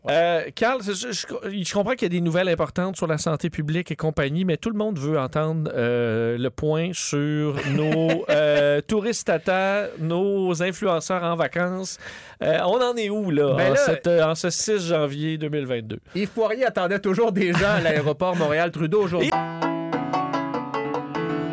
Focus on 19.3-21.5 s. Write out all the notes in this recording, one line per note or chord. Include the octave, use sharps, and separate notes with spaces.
E3 E4 G4
C#4 E4
C#3 B3 D4
D4 F#4
C#4 E4
C#3 B3 D4
A3 C#4
D3
B3
E3 A3
D3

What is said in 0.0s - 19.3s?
Euh, Carl, je, je- je comprends qu'il y a des nouvelles importantes sur la santé publique et compagnie, mais tout le monde veut entendre euh, le point sur nos touristes tata, nos influenceurs en vacances. On en est où, là, Ben en, là- cette- en ce 6 janvier 2022? Yves Poirier attendait toujours des gens à l'aéroport Montréal-Trudeau aujourd'hui.